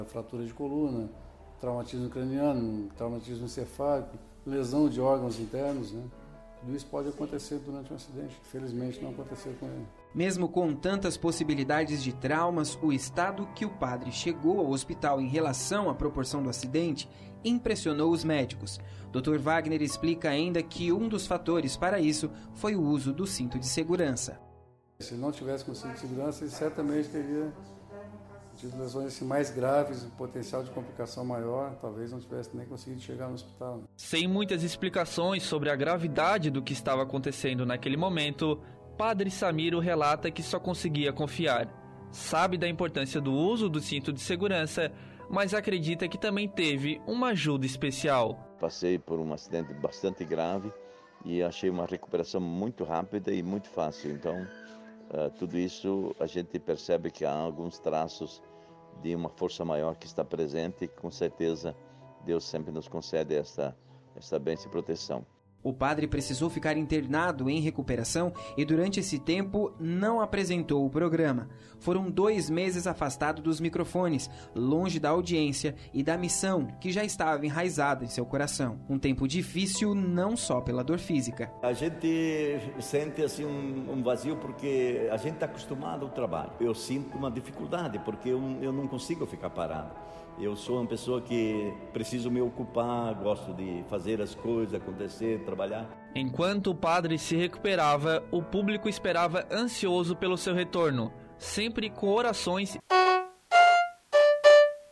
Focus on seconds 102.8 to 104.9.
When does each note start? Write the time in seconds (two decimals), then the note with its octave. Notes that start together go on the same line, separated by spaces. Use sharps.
102.91 F#4
103.53 F5
104.13 D5
104.44 D5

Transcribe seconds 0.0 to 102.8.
fratura de coluna, traumatismo craniano, traumatismo encefálico, lesão de órgãos internos, né? Tudo isso pode acontecer durante um acidente, felizmente não aconteceu com ele. Mesmo com tantas possibilidades de traumas, o estado que o padre chegou ao hospital em relação à proporção do acidente impressionou os médicos. Dr. Wagner explica ainda que um dos fatores para isso foi o uso do cinto de segurança. Se ele não tivesse com cinto de segurança, ele certamente teria tido lesões assim, mais graves, um potencial de complicação maior, talvez não tivesse nem conseguido chegar no hospital. Sem muitas explicações sobre a gravidade do que estava acontecendo naquele momento, Padre Samiro relata que só conseguia confiar. Sabe da importância do uso do cinto de segurança, mas acredita que também teve uma ajuda especial. Passei por um acidente bastante grave e achei uma recuperação muito rápida e muito fácil. Então, Uh, tudo isso a gente percebe que há alguns traços de uma força maior que está presente e com certeza Deus sempre nos concede essa, essa bênção e proteção. O padre precisou ficar internado em recuperação e durante esse tempo não apresentou o programa. Foram dois meses afastado dos microfones, longe da audiência e da missão que já estava enraizada em seu coração. Um tempo difícil não só pela dor física. A gente sente assim um, um vazio porque a gente está acostumado ao trabalho. Eu sinto uma dificuldade porque eu, eu não consigo ficar parado. Eu sou uma pessoa que preciso me ocupar, gosto de fazer as coisas acontecer, trabalhar. Enquanto o padre se recuperava, o público esperava ansioso pelo seu retorno, sempre com orações